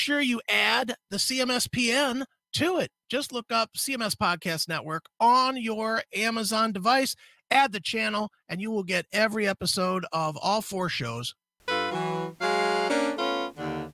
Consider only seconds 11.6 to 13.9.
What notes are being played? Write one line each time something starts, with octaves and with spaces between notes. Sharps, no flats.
G2 F4 A4 B4
E3 F#3
F#3 G#3 F5
A#3 C#4 D4
A3 B3 C#4 F4
D#2 D3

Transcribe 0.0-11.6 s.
sure you add the CMSPN to it. Just look up CMS Podcast Network on your Amazon device add the channel, and you will get every episode of all four shows